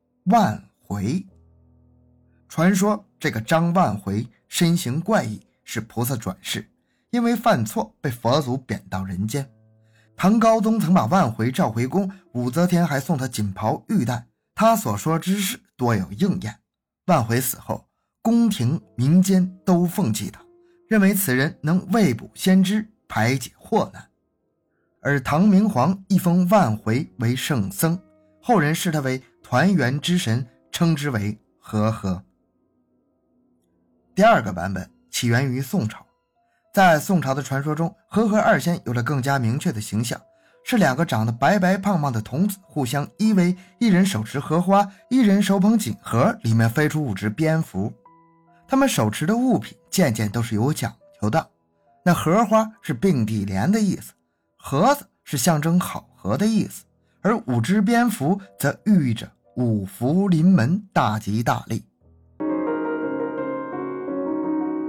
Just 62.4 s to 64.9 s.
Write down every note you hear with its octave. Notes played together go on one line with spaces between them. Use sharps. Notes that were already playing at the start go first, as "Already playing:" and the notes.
Already playing: C#3 F#3 C#4 D#4 G#4
C5
F#3 A#4
A#4
C#3 C5
A#4
C#3 C5
C#3 F#4
F#3 C#4
D#4
F#3 D#4
F#4